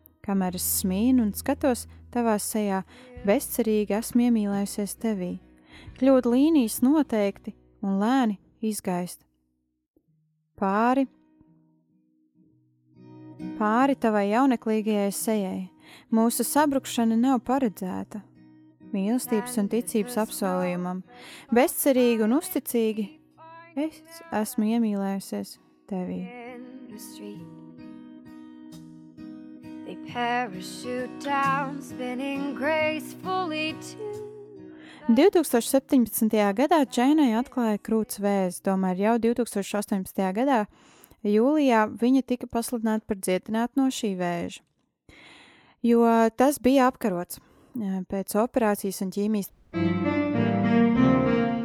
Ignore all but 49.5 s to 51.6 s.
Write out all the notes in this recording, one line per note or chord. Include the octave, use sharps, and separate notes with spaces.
G2 F3 E4
D4
A2 E3 G3 A#3
A#3
D2 C3 F3 C4
A#3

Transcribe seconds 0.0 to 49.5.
Kamēr es smīnu un skatos tavā sejā, bezcerīgi esmu iemīlējusies tevī. Kļūda līnijas noteikti un lēni izgaist. Pāri, pāri tavai jauneklīgajai sejai, mūsu sabrukšana nav paredzēta. Mīlestības un ticības apsolījumam, bezcerīgi un uzticīgi, es esmu iemīlējusies tevī. They parachute down, spinning gracefully too. 2017. gadā Džeinai atklāja krūts vēzi, tomēr jau 2018. gadā Jūlijā viņa tika pasludināta par dziedinātu no šī vēža, jo tas bija apkarots pēc operācijas un ķīmijas